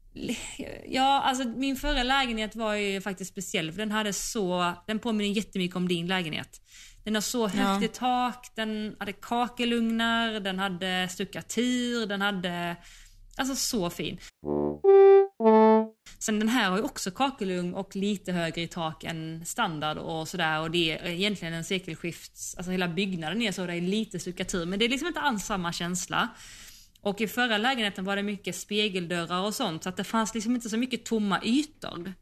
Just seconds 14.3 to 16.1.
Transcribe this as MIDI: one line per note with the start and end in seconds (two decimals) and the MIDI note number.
14.45 14.69 38
14.84 15.20 67
15.41 15.79 57